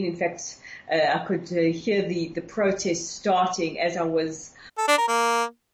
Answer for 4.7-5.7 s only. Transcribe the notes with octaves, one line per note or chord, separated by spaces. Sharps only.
A4
D4
A#4
A#3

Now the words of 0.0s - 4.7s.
In fact, uh, I could uh, hear the, the protest starting as I was